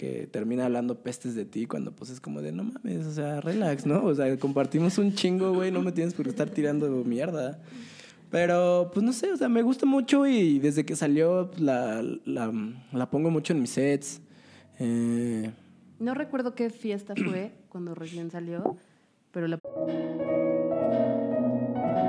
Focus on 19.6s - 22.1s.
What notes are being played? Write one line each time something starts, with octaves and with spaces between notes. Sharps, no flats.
C#5
E3 B3 D#4 D#5
C#5
E3 B3 D#4 D#5
E5
B2 A#3 C#4 D#5
D#5
B2 A#3 C#4 D#5
F#5
B2 F#3 C#4 E5